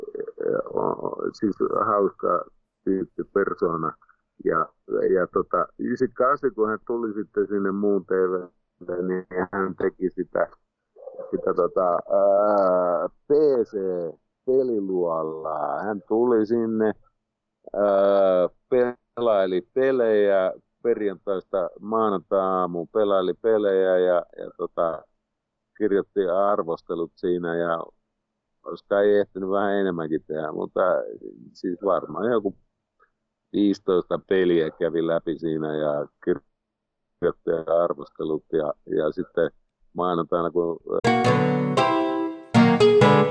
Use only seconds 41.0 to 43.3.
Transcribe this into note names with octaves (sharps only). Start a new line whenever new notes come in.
A#3 F#4
D3 F#3 B3
E4 G4 C5
D#3 F#3 A#3
G#4
D3 G#3 B4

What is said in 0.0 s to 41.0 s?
ja siis hauska tyyppi persona. Ja, ja tota, 98, kun hän tuli sitten sinne muun TV, niin hän teki sitä, sitä tota, ää, PC-peliluolla. Hän tuli sinne, pelaili pelejä perjantaista maanantai-aamuun, pelaili pelejä ja, ja tota, kirjoitti arvostelut siinä ja olisiko ei ehtinyt vähän enemmänkin tehdä, mutta siis varmaan joku 15 peliä kävi läpi siinä ja kirjoitti arvostelut ja, ja sitten maanantaina, kun